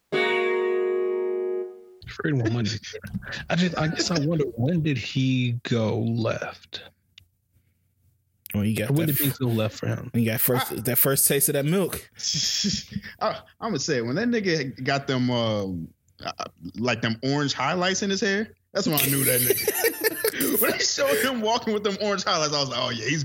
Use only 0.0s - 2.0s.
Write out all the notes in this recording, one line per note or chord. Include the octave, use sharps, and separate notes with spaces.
G#3 A#3 F#4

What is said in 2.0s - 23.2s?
Freedom with money. I just. I guess I wonder when did he go left? when you got When that, did things go left for him? when you got first that first taste of that milk. I, I'm gonna say when that nigga got them um, uh, like them orange highlights in his hair. That's when I knew that nigga. when they showed him walking with them orange highlights, I was like, oh yeah, he's